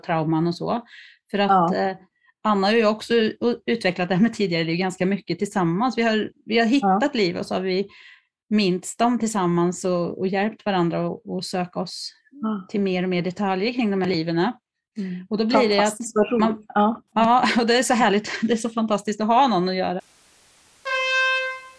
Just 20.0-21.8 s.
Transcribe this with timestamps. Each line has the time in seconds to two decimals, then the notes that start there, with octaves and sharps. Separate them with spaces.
20.86 C5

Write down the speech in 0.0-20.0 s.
och trauman och så. För att ja. eh, Anna och jag också utvecklat det här med tidigare liv ganska mycket tillsammans. Vi har, vi har hittat ja. liv och så har vi minst dem tillsammans och, och hjälpt varandra att söka oss mm. till mer och mer detaljer kring de här liven. Mm. Och då blir det att man, ja. ja, och det är så härligt, det är så fantastiskt att ha någon att göra,